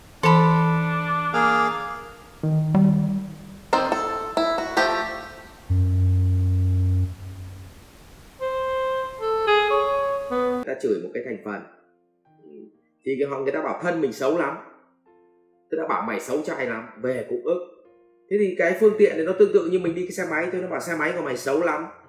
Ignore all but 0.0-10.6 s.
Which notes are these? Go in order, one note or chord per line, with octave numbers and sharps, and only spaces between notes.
E3 D4 A4 A5 B5
A#3 G#4 F5
D#3
G3
D#3 C4 C5 D5
A4
E4
F#4
F3 A3 G4
F#2
C5
A4
G#4
C#5
B3